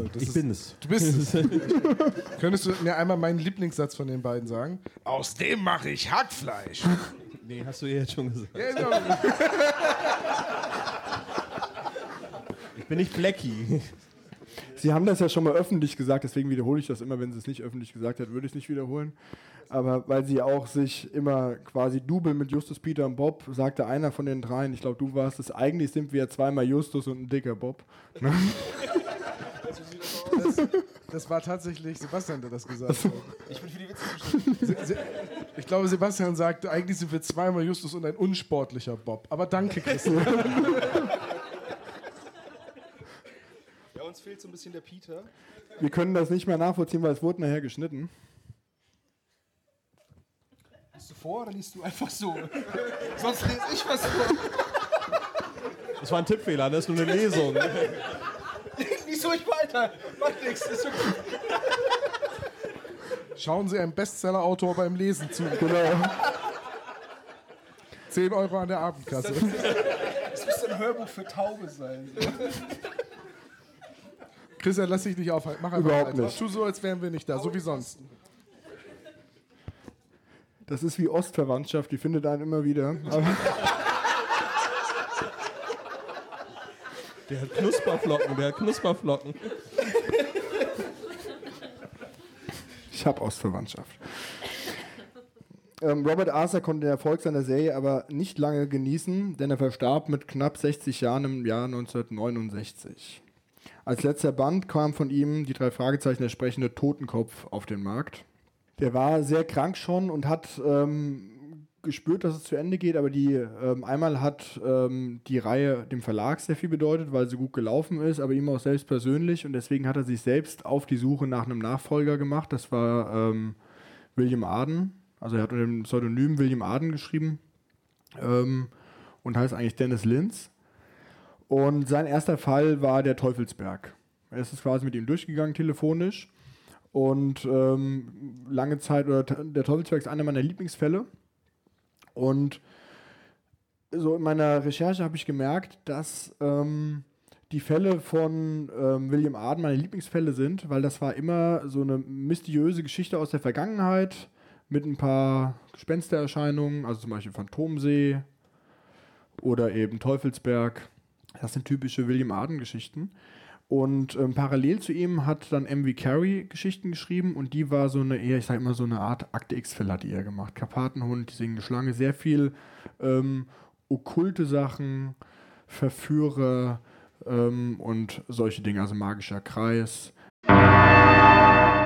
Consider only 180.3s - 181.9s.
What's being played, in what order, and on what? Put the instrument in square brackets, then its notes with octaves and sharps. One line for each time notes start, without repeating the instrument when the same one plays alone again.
[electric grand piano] B1 G2 [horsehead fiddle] D#5 A5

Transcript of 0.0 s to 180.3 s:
Also, ich ist- bin es. Du bist es. Könntest du mir einmal meinen Lieblingssatz von den beiden sagen? Aus dem mache ich Hackfleisch. Nee, hast du ja jetzt schon gesagt. Ja, genau. Ich bin nicht Blackie. Sie haben das ja schon mal öffentlich gesagt, deswegen wiederhole ich das immer. Wenn Sie es nicht öffentlich gesagt hat, würde ich es nicht wiederholen. Aber weil Sie auch sich immer quasi Double mit Justus, Peter und Bob, sagte einer von den dreien, ich glaube, du warst es, eigentlich sind wir zweimal Justus und ein dicker Bob. Ne? Das war tatsächlich Sebastian, der das gesagt hat. Ich bin für die Witze zuständig. Ich glaube, Sebastian sagte, eigentlich sind wir zweimal Justus und ein unsportlicher Bob. Aber danke, Christian. Ja, uns fehlt so ein bisschen der Peter. Wir können das nicht mehr nachvollziehen, weil es wurde nachher geschnitten. Liest du vor oder liest du einfach so? Sonst lese ich was vor. Das war ein Tippfehler, das ist nur eine Lesung. Lies ruhig weiter. Macht nichts. Ist gut. Schauen Sie einem Bestseller-Autor beim Lesen zu. Genau. 10 Euro an der Abendkasse. Das müsste ein Hörbuch für Taube sein. Christian, lass dich nicht aufhalten. Mach einfach Überhaupt weiter. nicht. Tu so, als wären wir nicht da, so wie sonst. Das ist wie Ostverwandtschaft, die findet einen immer wieder. Aber Der hat Knusperflocken, der hat Knusperflocken. ich habe Ostverwandtschaft. Ähm, Robert Arthur konnte den Erfolg seiner Serie aber nicht lange genießen, denn er verstarb mit knapp 60 Jahren im Jahr 1969. Als letzter Band kam von ihm die drei Fragezeichen der sprechende Totenkopf auf den Markt. Der war sehr krank schon und hat ähm, gespürt, dass es zu Ende geht, aber die ähm, einmal hat ähm, die Reihe dem Verlag sehr viel bedeutet, weil sie gut gelaufen ist, aber ihm auch selbst persönlich und deswegen hat er sich selbst auf die Suche nach einem Nachfolger gemacht. Das war ähm, William Arden, also er hat unter dem Pseudonym William Arden geschrieben ähm, und heißt eigentlich Dennis Linz. Und sein erster Fall war der Teufelsberg. Er ist quasi mit ihm durchgegangen telefonisch und ähm, lange Zeit, oder der Teufelsberg ist einer meiner Lieblingsfälle. Und so in meiner Recherche habe ich gemerkt, dass ähm, die Fälle von ähm, William Arden meine Lieblingsfälle sind, weil das war immer so eine mysteriöse Geschichte aus der Vergangenheit mit ein paar Gespenstererscheinungen, also zum Beispiel Phantomsee oder eben Teufelsberg. Das sind typische William Arden-Geschichten. Und ähm, parallel zu ihm hat dann M.V. Carey Geschichten geschrieben und die war so eine eher, ich sag immer so eine Art Akte X-Fälle hat die eher gemacht. Karpatenhund, die singende Schlange, sehr viel ähm, okkulte Sachen, Verführer ähm, und solche Dinge, also magischer Kreis,